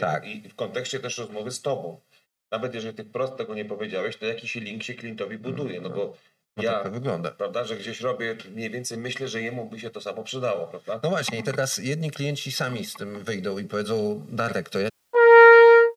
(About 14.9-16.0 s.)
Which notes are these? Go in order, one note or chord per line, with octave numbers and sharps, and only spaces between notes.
A#4